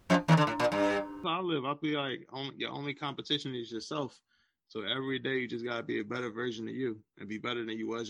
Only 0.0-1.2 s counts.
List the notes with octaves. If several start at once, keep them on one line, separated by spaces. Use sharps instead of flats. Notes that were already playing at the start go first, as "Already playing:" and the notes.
F2 F3
D#2 D#3
D3
A2
A#2
G2